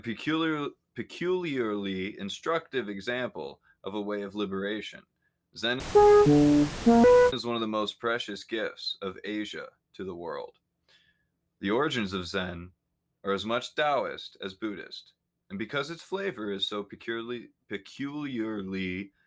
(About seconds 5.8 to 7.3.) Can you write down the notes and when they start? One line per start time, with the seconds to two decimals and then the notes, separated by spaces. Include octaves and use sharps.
5.95 G#4
6.26 D3
6.86 A#3
7.04 B4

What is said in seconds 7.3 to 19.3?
is one of the most precious gifts of Asia to the world. The origins of Zen are as much Taoist as Buddhist, and because its flavor is so peculiarly, peculiarly